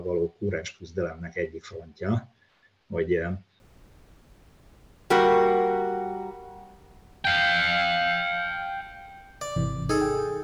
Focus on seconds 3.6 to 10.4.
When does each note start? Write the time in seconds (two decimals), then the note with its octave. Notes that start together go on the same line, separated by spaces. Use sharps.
5.10 G3 A#3 F#4 A#4
7.25 F5 G5
9.41 D5
9.56 G#1 C3 E3
9.90 D#4 G#4 A4
10.01 G5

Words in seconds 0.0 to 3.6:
való kúrens küzdelemnek egyik frontja, hogy